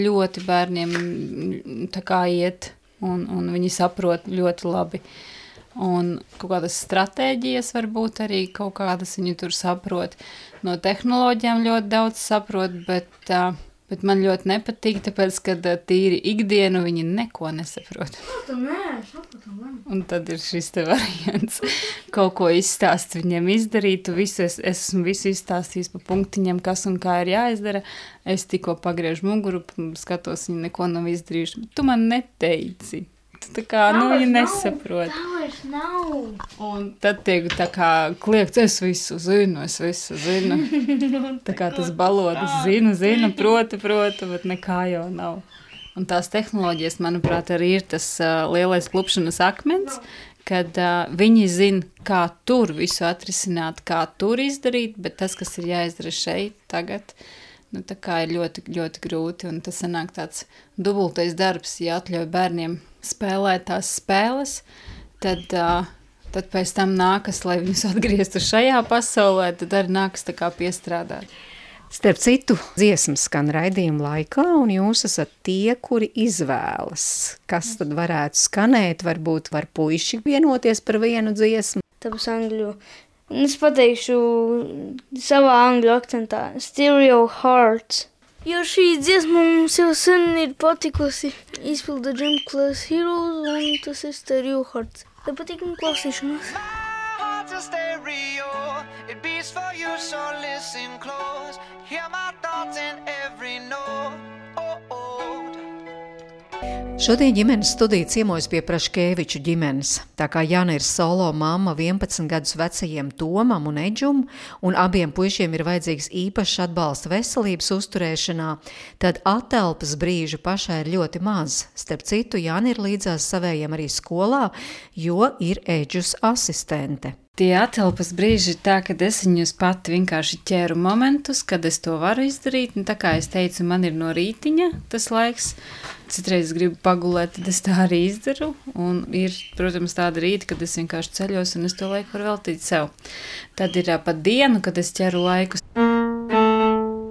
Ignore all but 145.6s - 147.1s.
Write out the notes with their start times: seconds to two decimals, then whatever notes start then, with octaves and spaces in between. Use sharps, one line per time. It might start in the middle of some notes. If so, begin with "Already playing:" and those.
145.76 A#3
146.31 A3